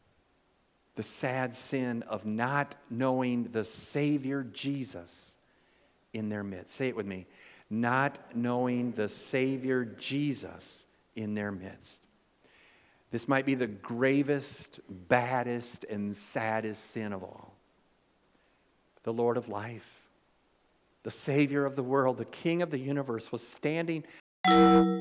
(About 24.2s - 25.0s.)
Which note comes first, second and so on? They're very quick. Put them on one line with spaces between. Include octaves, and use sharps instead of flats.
F#3 E4 A#4